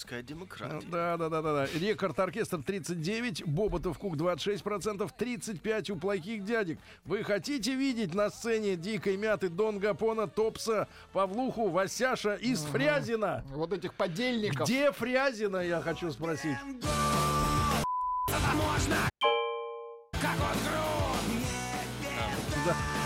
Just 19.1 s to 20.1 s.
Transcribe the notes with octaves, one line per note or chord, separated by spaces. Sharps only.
A#4 D5 G#5 C6 D7 G7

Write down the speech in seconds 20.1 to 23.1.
Да.